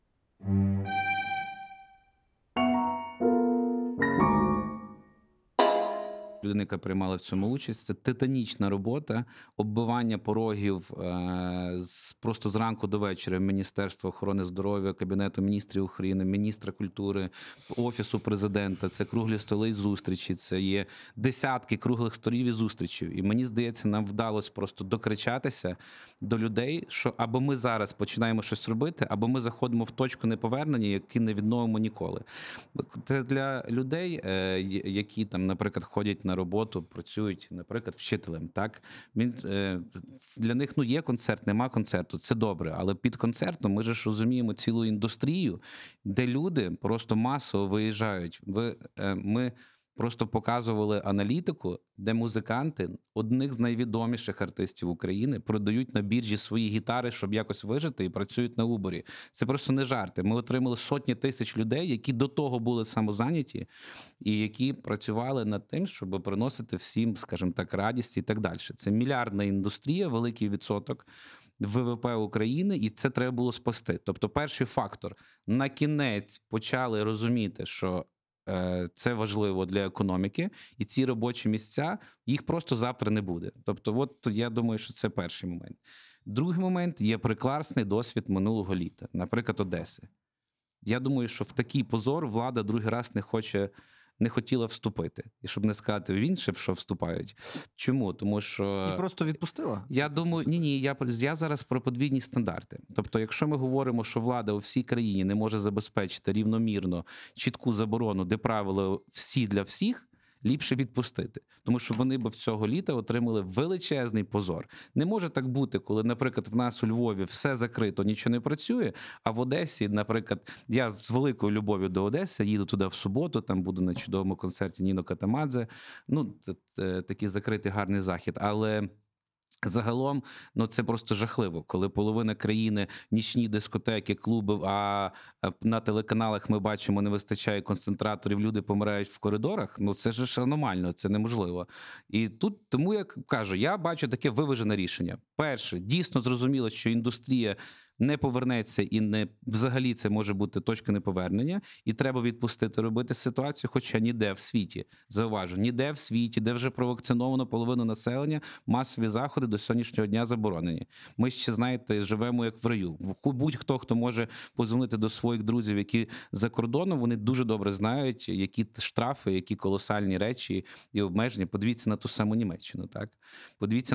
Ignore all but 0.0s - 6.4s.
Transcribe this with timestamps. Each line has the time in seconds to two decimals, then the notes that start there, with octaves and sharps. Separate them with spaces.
0.44 G2
0.88 G5
2.56 B3 E5 F#5 C#6 C#7 F7
2.74 A#5
3.20 B3 F4 A4 A#4
3.98 C#3 A#3 B5 A#6
4.18 G#1 D2 G#5 A#5 C#6 D6
5.59 G#3 E4 F4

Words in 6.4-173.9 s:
людина, яка приймала в цьому участь, це титанічна робота, оббивання порогів е, просто зранку до вечора Міністерства охорони здоров'я, Кабінету міністрів України, міністра культури, офісу президента. Це круглі столи і зустрічі. Це є десятки круглих столів і зустрічей. І мені здається, нам вдалося просто докричатися до людей, що або ми зараз починаємо щось робити, або ми заходимо в точку неповернення, які не відновимо ніколи. Це для людей, е, які там, наприклад, ходять на роботу, працюють, наприклад, вчителем. Так він е, для них ну є концерт, нема концерту. Це добре, але під концертом ми ж розуміємо цілу індустрію, де люди просто масово виїжджають. Ви е, ми. Просто показували аналітику, де музиканти, одних з найвідоміших артистів України, продають на біржі свої гітари, щоб якось вижити, і працюють на уборі. Це просто не жарти. Ми отримали сотні тисяч людей, які до того були самозайняті, і які працювали над тим, щоб приносити всім, скажімо так, радість і так далі. Це мільярдна індустрія, великий відсоток. ВВП України, і це треба було спасти. Тобто, перший фактор на кінець почали розуміти, що це важливо для економіки, і ці робочі місця їх просто завтра не буде. Тобто, от я думаю, що це перший момент. Другий момент є прекрасний досвід минулого літа, наприклад, Одеси. Я думаю, що в такий позор влада другий раз не хоче. Не хотіла вступити, і щоб не сказати в інше, в що вступають. Чому? Тому що І просто відпустила? я думаю, ні, ні, я я зараз про подвійні стандарти. Тобто, якщо ми говоримо, що влада у всій країні не може забезпечити рівномірно чітку заборону, де правила всі для всіх. Ліпше відпустити, тому що вони б в цього літа отримали величезний позор. Не може так бути, коли, наприклад, в нас у Львові все закрито, нічого не працює. А в Одесі, наприклад, я з великою любов'ю до Одеси їду туди в суботу. Там буду на чудовому концерті Ніно Катамадзе. Ну, це, це такий закритий гарний захід. Але Загалом, ну це просто жахливо, коли половина країни нічні дискотеки, клуби. А на телеканалах ми бачимо, не вистачає концентраторів, люди помирають в коридорах. Ну це ж аномально, це неможливо. І тут тому я кажу, я бачу таке виважене рішення. Перше, дійсно зрозуміло, що індустрія не повернеться і не взагалі це може бути точка неповернення, і треба відпустити робити ситуацію. Хоча ніде в світі зауважу, ніде в світі, де вже провакциновано половину населення, масові заходи до сьогоднішнього дня заборонені. Ми ще знаєте, живемо як в раю. Будь-хто хто може позвонити до своїх друзів, які за кордоном, вони дуже добре знають, які штрафи, які колосальні речі і обмеження. Подивіться на ту саму Німеччину. Так подивіться